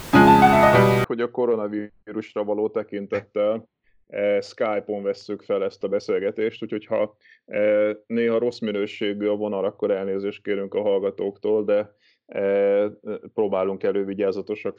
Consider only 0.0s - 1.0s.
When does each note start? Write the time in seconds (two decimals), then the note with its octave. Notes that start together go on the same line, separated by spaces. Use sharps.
0.13 F2 C#3 F3 G#3 G#5
0.27 A5
0.42 F#5
0.52 E5
0.63 D#5
0.73 B2 G3